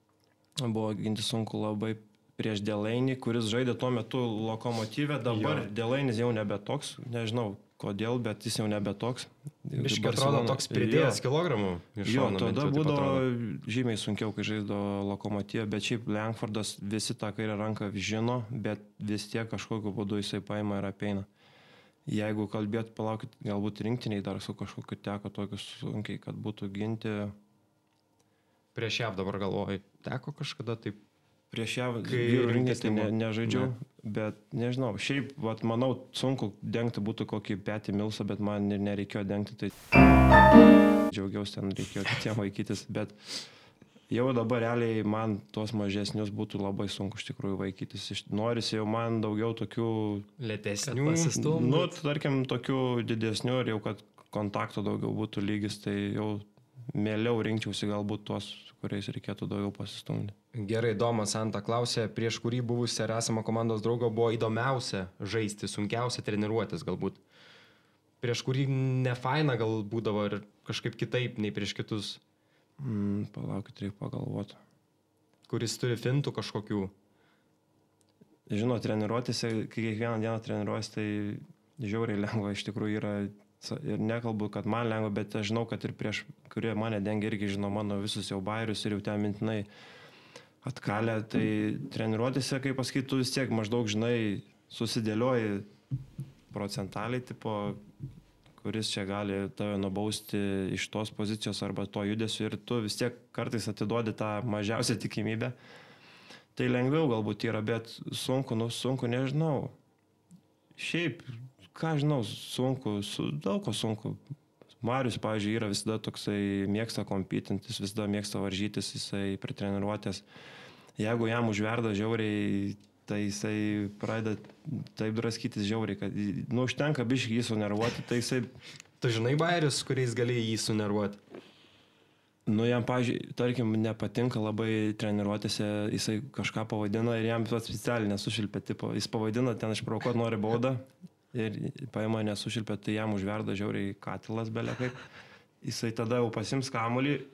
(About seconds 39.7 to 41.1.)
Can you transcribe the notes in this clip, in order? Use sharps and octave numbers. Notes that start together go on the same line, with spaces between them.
C2 F5 D7 E7
D#5 A5 A6
G#3 A#3 D4